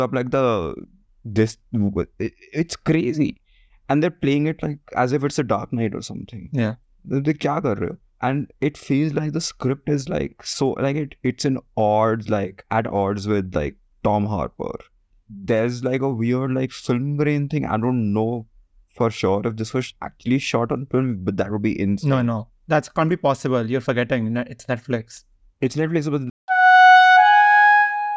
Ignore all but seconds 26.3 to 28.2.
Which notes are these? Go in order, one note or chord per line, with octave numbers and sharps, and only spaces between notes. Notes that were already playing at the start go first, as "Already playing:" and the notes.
F#5
G#5